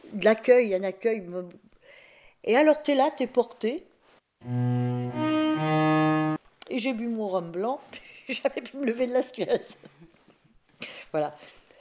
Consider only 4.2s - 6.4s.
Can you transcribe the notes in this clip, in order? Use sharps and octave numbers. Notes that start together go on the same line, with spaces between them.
B2
D#4
D#3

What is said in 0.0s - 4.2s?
l'accueil, un accueil. Et alors tu es là, tu es porté,